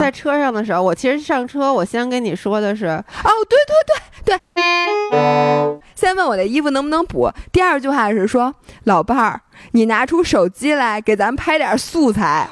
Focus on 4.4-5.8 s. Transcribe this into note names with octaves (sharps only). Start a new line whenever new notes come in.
F4
G#4
D3 B3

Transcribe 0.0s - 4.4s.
在车上的时候，我其实上车，我先跟你说的是，哦，对对对